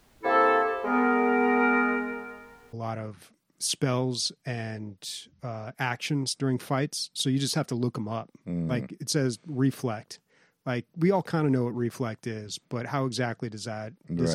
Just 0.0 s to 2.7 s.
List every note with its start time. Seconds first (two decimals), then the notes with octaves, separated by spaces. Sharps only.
0.24 C3 A#3 E4 A4
0.84 G#3 B3 A#4